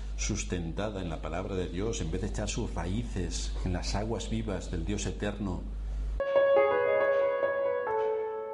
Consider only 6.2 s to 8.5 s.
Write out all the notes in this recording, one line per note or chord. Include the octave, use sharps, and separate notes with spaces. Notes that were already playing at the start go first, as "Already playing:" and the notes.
Already playing: C#5
C#5
G#4
B4
D#5
C#5
B4
C#5
B4
A4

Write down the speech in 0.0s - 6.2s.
sustentada en la palabra de Dios, en vez de echar sus raíces en las aguas vivas del Dios eterno,